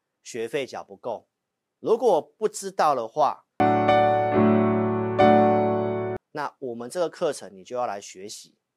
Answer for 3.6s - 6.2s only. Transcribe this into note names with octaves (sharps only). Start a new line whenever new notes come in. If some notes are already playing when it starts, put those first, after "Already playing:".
Already playing: A2 F#3 A3 D4 D5 F#5
D5 F#5
A2 F#3 A3 D4
A2 F#3 A3 D4 D5 F#5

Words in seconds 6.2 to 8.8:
那我们这个课程你就要来学习。